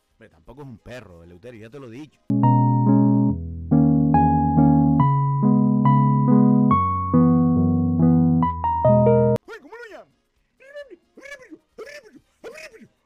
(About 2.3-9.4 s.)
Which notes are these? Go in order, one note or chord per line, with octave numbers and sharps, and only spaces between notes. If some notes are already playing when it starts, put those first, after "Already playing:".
Already playing: B2 G#3 C#4
B2 A#5
G#3 C#4
E2
D#3 A#3 C#4
E2 G#5
D#3 A#3 C#4
C#3 B5
G#3 B3
C#3 B5
G#3 B3
F#2 C#6
E3 B3
F#2
E3 B3
E2 B5
A#5
B2 G#3 D#5
A#4